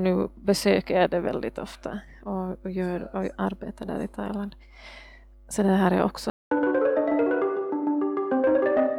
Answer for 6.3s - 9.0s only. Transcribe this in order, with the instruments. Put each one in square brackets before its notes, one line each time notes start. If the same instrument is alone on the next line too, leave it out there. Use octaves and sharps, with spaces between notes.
[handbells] D4 B4
F#4 B4
C5
A4 C#5
D4 D#5
D4 E5
A#4
F#4 B4
G4
G4
D4
D4
G4
G4
C4 C5
D#4 C5
C#5
G4 D5
C4 D#5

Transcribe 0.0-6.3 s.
nu besöker jag det väldigt ofta och, och, gör, och arbetar där i Thailand. Så det här är också